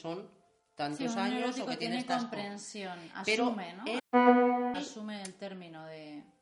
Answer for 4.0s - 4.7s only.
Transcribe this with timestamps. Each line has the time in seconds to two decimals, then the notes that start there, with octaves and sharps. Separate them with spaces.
4.14 B3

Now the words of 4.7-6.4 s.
asume el término de